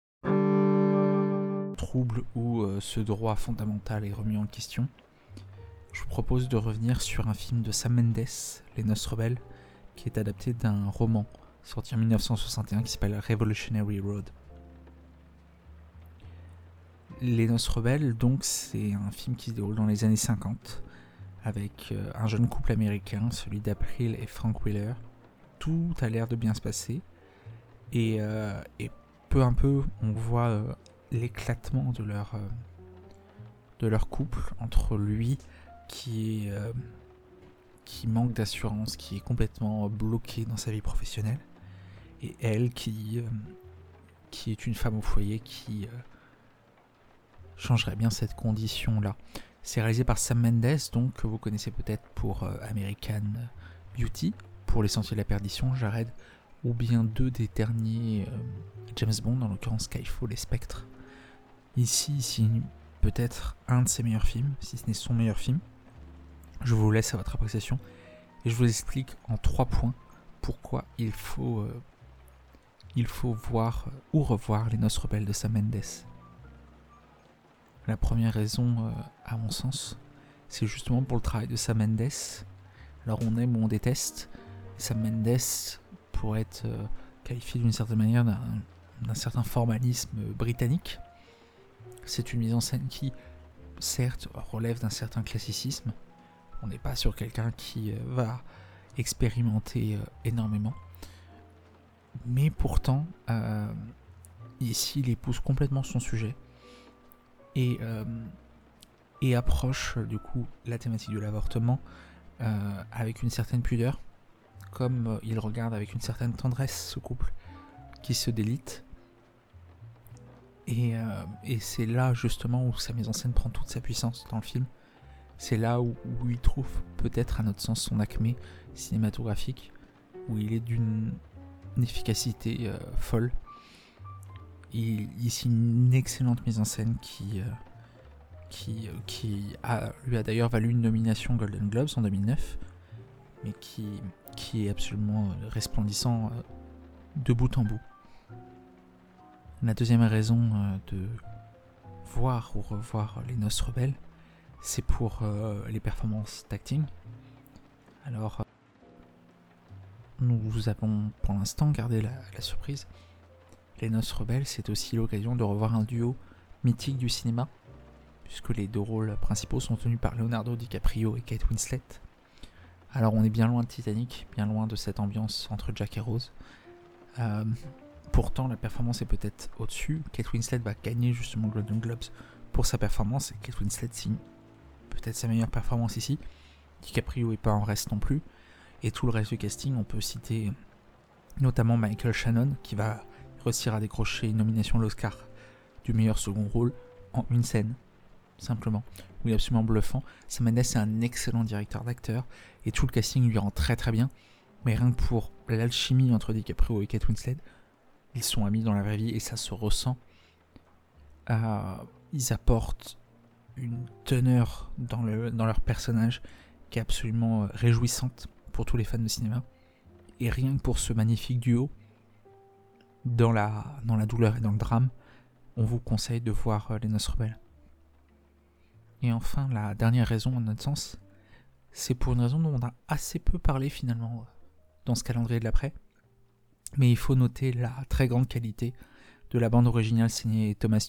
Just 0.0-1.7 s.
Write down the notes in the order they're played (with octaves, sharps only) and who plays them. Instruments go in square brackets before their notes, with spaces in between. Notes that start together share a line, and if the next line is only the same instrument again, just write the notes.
[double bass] D3 G3